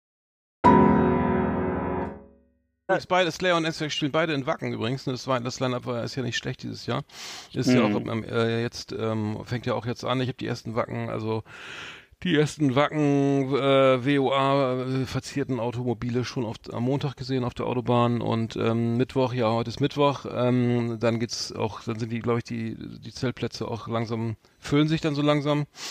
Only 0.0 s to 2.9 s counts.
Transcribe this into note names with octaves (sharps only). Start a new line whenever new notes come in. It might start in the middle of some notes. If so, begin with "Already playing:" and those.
E1 C#2 F#2 B3 A#5 B5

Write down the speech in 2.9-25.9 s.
übrigens beide, Slayer und Anthrax spielen beide in Wacken übrigens. Das, war, das Line-Up war, ist ja nicht schlecht dieses Jahr. Ist ja auch Mhm. am- äh, jetzt, ähm, fängt ja auch jetzt an. Ich habe die ersten Wacken, also die ersten Wacken äh, WOA äh, verzierten Automobile schon auf, am Montag gesehen auf der Autobahn und ähm, Mittwoch, ja, heute ist Mittwoch, ähm, dann geht's auch, dann sind die, glaube ich, die, die Zeltplätze auch langsam, füllen sich dann so langsam,